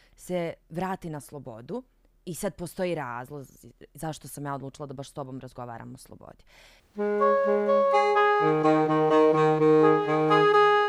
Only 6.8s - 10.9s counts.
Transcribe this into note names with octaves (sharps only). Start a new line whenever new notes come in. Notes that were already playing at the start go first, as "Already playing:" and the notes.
G#3
C#5
G#3
C#5
G#4
G#4
D#3
D#3
D#3
D#3
D#3
D#3
G#4
D#3
G#4
G#4